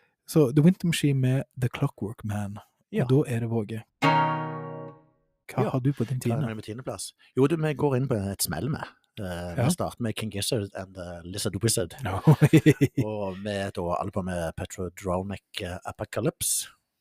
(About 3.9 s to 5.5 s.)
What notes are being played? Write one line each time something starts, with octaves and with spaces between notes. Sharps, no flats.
B2 D#3 C#4 D#4 A#4 C#5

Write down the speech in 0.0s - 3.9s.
Så The Winter Machine med The Clockwork Man. Ja. Og da er det Våge.